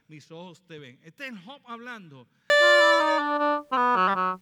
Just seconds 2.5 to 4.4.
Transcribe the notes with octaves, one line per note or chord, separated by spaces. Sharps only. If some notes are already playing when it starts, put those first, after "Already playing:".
Already playing: D5
F4
E4
D#4
D4
D4
C4
B3
F#3
G3
F#3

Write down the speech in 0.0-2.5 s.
mis ojos te ven. Este es Job hablando